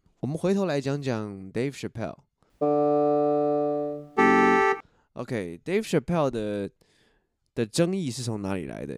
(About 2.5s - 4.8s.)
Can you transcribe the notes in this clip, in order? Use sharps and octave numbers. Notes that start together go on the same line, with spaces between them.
D3
F#1 G4 A4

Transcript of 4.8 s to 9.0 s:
OK，Dave Chappelle 的 的争议是从哪里来的？